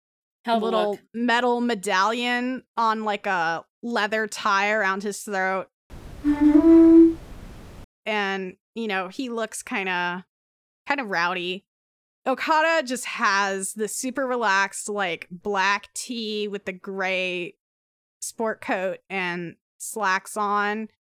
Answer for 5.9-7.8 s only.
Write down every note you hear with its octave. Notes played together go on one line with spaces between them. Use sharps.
D4
D4
E4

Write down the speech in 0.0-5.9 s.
Hell little look. metal medallion on like a leather tie around his throat